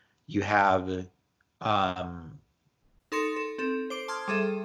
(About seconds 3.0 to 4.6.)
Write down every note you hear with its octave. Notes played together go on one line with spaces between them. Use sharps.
D#4 A4 C6 A6 C#7
A4
C4 A4
C5 D6 D7
A5 C6 D#6 F6 G#6
G3 G#4 A4 E5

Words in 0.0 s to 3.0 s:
You have um,